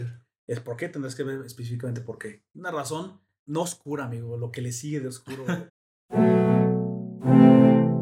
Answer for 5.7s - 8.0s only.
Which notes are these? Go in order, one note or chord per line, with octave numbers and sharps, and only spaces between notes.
B2 F#3 A3
C3 E3 A3 C4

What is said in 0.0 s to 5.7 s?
Homelander. Es por qué tendrás que ver específicamente por qué. Una razón no oscura, amigo, lo que le sigue de oscuro